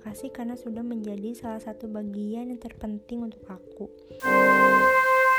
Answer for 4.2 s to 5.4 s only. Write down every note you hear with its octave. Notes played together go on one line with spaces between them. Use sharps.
D#2 D3 G3 C4 C5